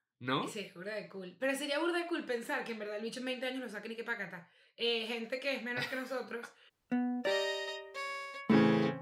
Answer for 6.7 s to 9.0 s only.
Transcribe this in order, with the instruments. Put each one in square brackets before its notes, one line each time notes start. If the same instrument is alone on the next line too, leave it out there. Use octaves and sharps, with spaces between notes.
[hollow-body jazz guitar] B3
[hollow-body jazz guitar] G4 D5 [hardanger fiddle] D#5 A#5
[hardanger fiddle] C#5
[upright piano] A2 C#3 E3 [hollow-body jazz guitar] A3 [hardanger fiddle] C4 C#4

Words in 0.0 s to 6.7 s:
¿no? Sí, es burda de cool. Pero sería burda de cool pensar que en verdad el bicho en 20 años no saque ni que pacata. Eh, gente que es menor que nosotros,